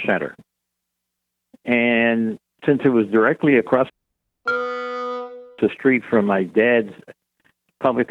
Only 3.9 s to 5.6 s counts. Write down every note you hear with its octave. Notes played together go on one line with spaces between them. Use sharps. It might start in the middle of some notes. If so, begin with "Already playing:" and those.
B3 F6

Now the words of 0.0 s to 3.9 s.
Center. And since it was directly across